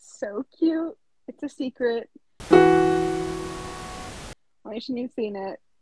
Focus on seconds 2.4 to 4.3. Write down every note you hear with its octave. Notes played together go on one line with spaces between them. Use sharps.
E3 F#4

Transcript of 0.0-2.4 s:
so cute. It's a secret.